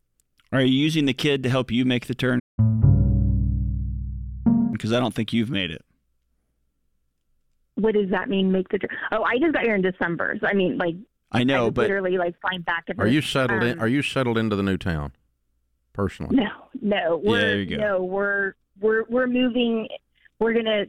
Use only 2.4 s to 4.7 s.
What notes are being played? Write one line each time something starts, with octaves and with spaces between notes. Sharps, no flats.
A2
B1 G2 C#3
C#3 F#3 G#3 A#3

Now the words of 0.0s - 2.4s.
Are you using the kid to help you make the turn?